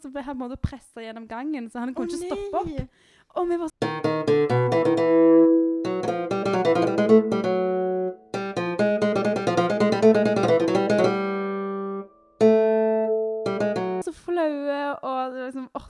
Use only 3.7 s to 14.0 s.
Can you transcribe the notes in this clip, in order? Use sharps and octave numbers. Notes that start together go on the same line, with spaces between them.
D#3
D#3
D3
B2
E3
D#3
E3
F#3
F#3
F3
G3
G3
F#3
E3
F3
G#3
G3
G#3
A3
G3
F#3
G3
F3
G#3
G#3
G3
G#3
G3
F3
F3
G#3
G#3
G3
A3
G#3
G#3
G3
F3
E3
F3
F#3
G3
G#3
F#3
G3
A3
G3
G#3
F#3